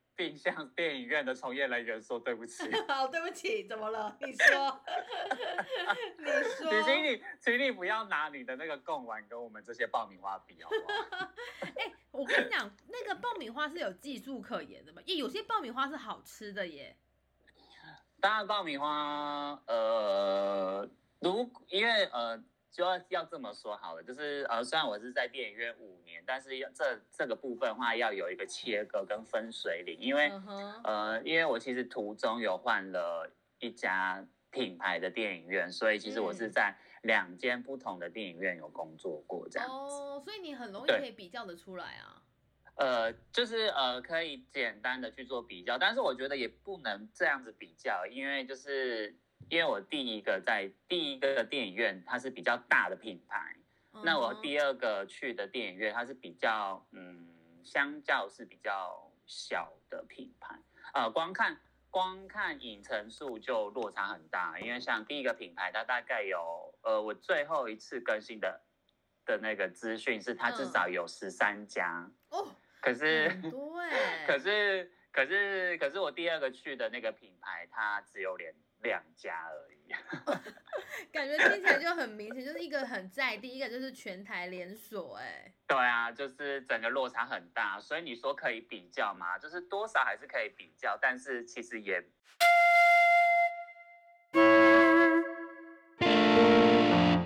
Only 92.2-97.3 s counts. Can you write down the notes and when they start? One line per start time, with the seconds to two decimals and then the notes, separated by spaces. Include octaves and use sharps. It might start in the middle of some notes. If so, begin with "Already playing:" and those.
92.41 F5
94.34 E4 C#5
96.02 A3 D4 F4 A#4
96.36 A#3
96.91 F2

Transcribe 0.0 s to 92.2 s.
并向电影院的从业人员说对不起。好，对不起，怎么了？你说，你说，请你，请你不要拿你的那个贡丸跟我们这些爆米花比，好不好？哎，我跟你讲，那个爆米花是有技术可言的嘛？耶，有些爆米花是好吃的耶。当然，爆米花，呃，如因为呃。就要要这么说好了，就是呃，虽然我是在电影院五年，但是要这这个部分的话，要有一个切割跟分水岭，因为呃，因为我其实途中有换了一家品牌的电影院，所以其实我是在两间不同的电影院有工作过，这样哦，所以你很容易可以比较的出来啊。呃，就是呃，可以简单的去做比较，但是我觉得也不能这样子比较，因为就是。因为我第一个在第一个电影院，它是比较大的品牌，那我第二个去的电影院，它是比较嗯，相较是比较小的品牌，呃，光看光看影城数就落差很大，因为像第一个品牌，它大概有呃，我最后一次更新的的那个资讯是它至少有十三家。哦，可是对，可是可是可是我第二个去的那个品牌，它只有连。两家而已，感觉听起来就很明显，就是一个很在地，一个就是全台连锁，哎，对啊，就是整个落差很大，所以你说可以比较嘛，就是多少还是可以比较，但是其实也